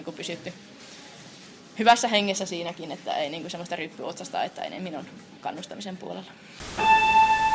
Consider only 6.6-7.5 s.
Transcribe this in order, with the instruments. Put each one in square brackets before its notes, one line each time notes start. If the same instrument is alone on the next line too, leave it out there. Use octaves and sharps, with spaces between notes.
[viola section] A5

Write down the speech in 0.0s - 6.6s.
kuin pysytty hyvässä hengessä siinäkin, että ei niin kuin semmoista ryppyotsasta, että enemmän on kannustamisen puolella.